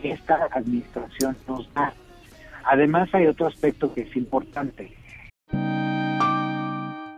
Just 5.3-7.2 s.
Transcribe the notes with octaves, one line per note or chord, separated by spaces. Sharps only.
C#3 G3 B3 D#4 G5
D6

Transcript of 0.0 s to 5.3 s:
esta administración nos da. Además, hay otro aspecto que es importante.